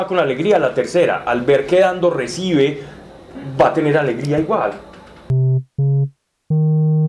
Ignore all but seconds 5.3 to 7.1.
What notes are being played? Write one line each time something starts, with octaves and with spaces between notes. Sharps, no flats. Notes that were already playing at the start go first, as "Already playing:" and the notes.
Already playing: C3
C#3
D#3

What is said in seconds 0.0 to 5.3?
da con alegría, la tercera, al ver que dando recibe, va a tener alegría igual.